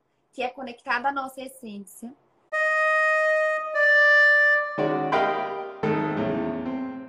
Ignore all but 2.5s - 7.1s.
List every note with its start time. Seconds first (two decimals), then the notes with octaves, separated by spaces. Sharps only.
2.53 D#5
3.75 D5
4.78 D#3 G#3 C#4 F#4 D5
5.12 G4 A#4 D#5 F5 G5 B5
5.83 G#1 G#2 D#3 A3 A4
6.16 E2 A2 C#3
6.65 C4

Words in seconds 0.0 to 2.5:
que é conectado à nossa essência,